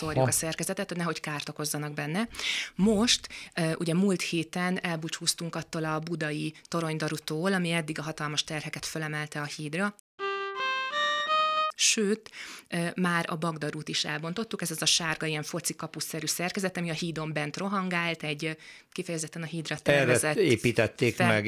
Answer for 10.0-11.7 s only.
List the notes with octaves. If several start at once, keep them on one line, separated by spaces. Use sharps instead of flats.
G4
C5
D5 A#6
D#5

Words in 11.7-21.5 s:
sőt, már a Bagdarút is elbontottuk, ez az a sárga ilyen foci kapuszerű szerkezet, ami a hídon bent rohangált, egy kifejezetten a hídra tervezett. Erre építették fel, meg,